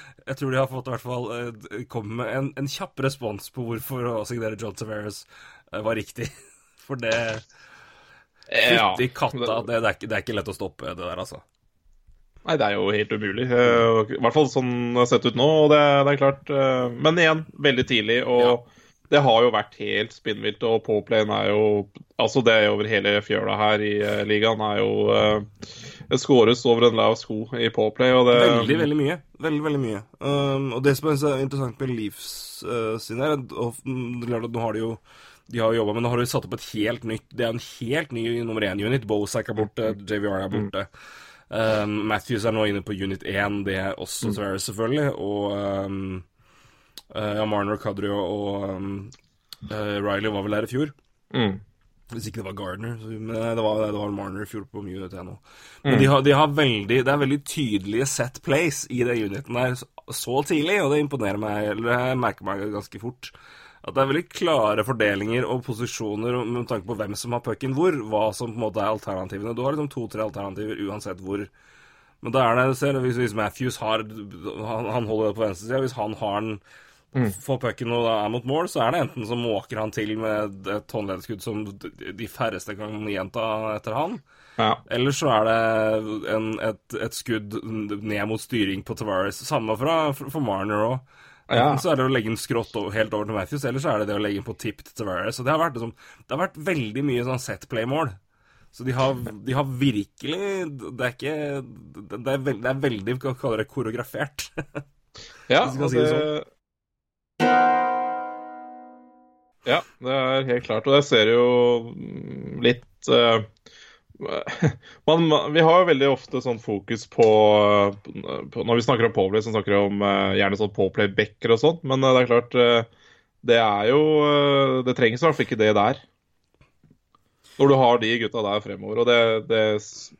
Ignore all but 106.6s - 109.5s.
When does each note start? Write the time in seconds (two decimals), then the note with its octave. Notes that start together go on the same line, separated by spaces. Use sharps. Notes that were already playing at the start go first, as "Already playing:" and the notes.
107.40 B3 D#4 A#4 C5